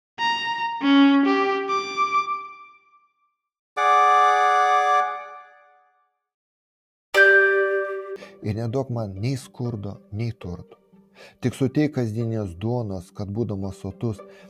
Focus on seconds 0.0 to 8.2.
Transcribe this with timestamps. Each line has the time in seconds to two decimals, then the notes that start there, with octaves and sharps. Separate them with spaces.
0.19 A#5
0.82 C#4
1.26 G4
1.69 D6
3.77 G#4 D5 F#5 D6
7.14 G4 D5 G6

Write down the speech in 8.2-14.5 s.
ir neduok man nei skurdo, nei turtų Tik suteik kasdienės duonos, kad būdamas sotus